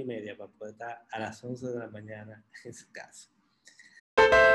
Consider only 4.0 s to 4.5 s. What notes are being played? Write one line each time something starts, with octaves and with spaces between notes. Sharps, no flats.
A4 C5
C5 E5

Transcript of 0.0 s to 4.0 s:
media para poder estar a las 11 de la mañana en su casa.